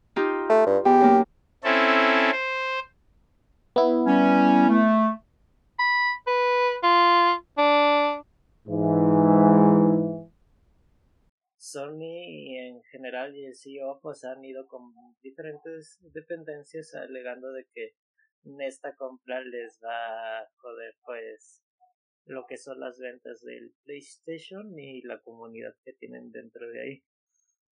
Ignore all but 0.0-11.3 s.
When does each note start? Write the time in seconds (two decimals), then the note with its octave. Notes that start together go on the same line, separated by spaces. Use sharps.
0.16 D#4 F4 G4
0.50 A3
0.67 G2
0.85 E2 G4
1.01 F#2 A#3
1.64 C4 C#4 E4 A4
2.31 C5
3.76 B3 E4
4.06 G3 C#4
4.69 A3
5.79 B5
6.27 B4
6.83 F4
7.58 D4
8.68 G#2 E3